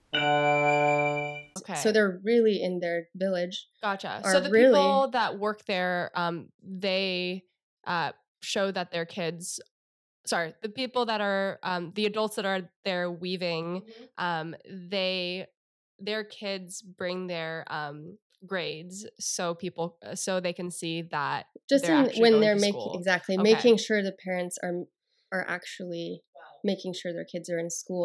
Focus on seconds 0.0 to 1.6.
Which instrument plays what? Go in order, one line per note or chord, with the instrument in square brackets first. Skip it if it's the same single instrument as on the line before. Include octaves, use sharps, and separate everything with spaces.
[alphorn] D3 [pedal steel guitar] F#5 [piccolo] D7